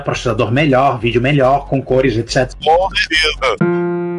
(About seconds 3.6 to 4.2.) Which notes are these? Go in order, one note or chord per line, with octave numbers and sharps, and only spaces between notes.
F3